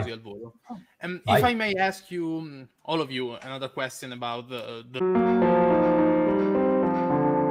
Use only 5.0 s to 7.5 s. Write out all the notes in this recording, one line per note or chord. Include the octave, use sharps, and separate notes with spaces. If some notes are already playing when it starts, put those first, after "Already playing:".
Already playing: F#3
A#3
F3
D#4
D#4
G3
C4
F3
D3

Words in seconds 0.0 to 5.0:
così al volo. Um, if I may ask you, mm, all of you, another question about the, the